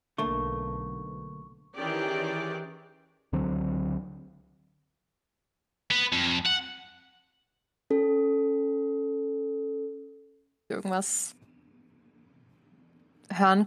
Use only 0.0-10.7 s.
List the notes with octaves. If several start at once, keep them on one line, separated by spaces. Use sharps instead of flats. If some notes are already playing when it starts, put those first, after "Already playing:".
B1 D3 A3 A#3 C#6
D#3 E3 C#4 G4 G#4 D5
C#2 D3 F#3 C4
B3
F2
F#5
C#4 A4